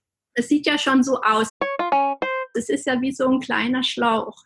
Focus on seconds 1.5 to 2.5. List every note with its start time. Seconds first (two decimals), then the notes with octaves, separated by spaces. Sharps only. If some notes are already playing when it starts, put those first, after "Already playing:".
1.61 C#5
1.79 F4
1.92 C#4
2.22 C5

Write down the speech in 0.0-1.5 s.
es sieht ja schon so aus.